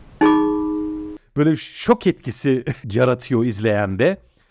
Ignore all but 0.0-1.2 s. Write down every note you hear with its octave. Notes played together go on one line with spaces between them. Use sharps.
D#4 G#4 B5 D6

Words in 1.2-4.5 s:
böyle şok etkisi yaratıyor izleyende.